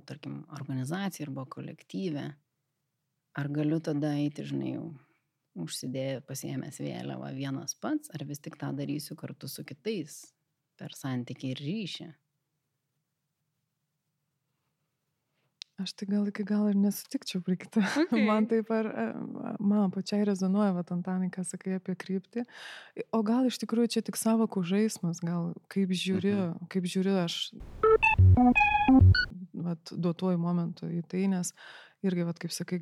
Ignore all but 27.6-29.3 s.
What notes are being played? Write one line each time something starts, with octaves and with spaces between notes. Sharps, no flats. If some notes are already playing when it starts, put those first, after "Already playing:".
A4
A5
F#2
B3
G#5
C4
F#2
F#6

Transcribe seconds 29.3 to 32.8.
vat, duotuoju momentu į tai, nes irgi, vat, kaip sakai,